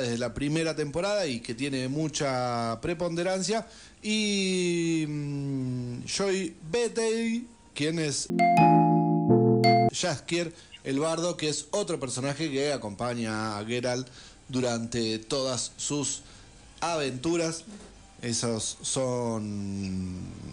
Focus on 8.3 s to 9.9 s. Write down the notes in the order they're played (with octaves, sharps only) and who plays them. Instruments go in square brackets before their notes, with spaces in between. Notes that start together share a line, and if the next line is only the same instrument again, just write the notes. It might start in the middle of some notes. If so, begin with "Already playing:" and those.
Already playing: [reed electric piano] F3 A3 C4 F4
[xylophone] F5
[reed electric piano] E3 A3 D4 F4 [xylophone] G#5
[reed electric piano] B2 G#3 B3 F4 A4
[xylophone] F5